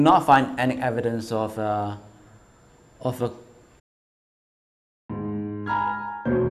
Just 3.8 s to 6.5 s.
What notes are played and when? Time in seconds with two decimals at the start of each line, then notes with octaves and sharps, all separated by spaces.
5.10 G#2
5.66 G#5 A#5 B5 F6 G#6
6.25 E1 D2 B2 C5 C#5 G6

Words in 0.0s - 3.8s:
not find any evidence of uh, of a,